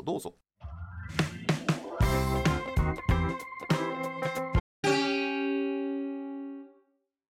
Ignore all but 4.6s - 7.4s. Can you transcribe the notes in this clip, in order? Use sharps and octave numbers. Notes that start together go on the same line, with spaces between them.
C#4 G4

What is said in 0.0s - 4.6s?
どうぞ。